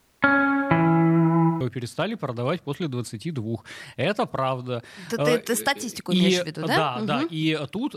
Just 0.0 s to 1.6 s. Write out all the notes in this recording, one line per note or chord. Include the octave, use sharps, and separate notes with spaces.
C#4
E3